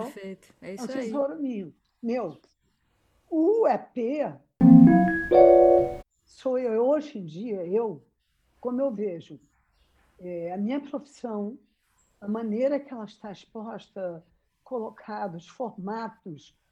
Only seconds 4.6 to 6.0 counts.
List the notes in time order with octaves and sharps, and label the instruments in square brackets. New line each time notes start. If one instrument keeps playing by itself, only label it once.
[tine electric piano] E3 F3 A#3 C4
F#3 E4 F5 G#6
G#6
F4 B4 C#5 D5 E5 F#5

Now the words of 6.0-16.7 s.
sou eu, hoje em dia, eu, como eu vejo, é, a minha profissão, a maneira que ela está exposta, colocada, os formatos,